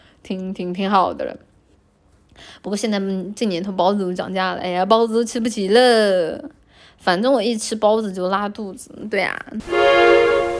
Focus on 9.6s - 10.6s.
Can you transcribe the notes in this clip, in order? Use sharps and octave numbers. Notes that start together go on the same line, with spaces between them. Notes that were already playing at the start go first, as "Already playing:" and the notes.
F4 G#4 A#4 C#5 F5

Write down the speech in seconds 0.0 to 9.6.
挺挺挺好的了。不过现在这年头包子都涨价了，哎呀，包子都吃不起了。反正我一吃包子就拉肚子，对啊，